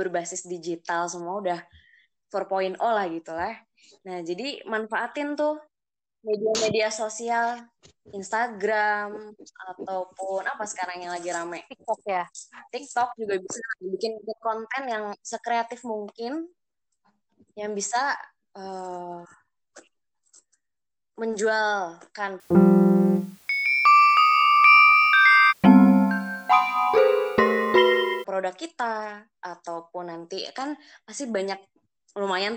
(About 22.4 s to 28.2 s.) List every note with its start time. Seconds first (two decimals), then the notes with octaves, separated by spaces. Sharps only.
22.50 F3 G3
23.49 C#7
23.66 D7
23.85 D6
24.17 D#6
24.64 D7
25.13 G6
25.25 C7
25.64 G3 B3 C4 A5
26.11 G6
26.49 F#5 G#5 B5 C6 D#6 D7
26.94 G#4 A4 B4 C5
27.38 A3 G4 A#4 C6 A#6 B6
27.74 F#4 B4 B5 A#6 C7 G7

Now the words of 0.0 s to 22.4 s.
berbasis digital semua udah 4.0 lah gitu lah. Nah, jadi manfaatin tuh media-media sosial, Instagram ataupun apa sekarang yang lagi rame. TikTok ya TikTok juga bisa bikin konten yang sekreatif mungkin yang bisa eh, menjualkan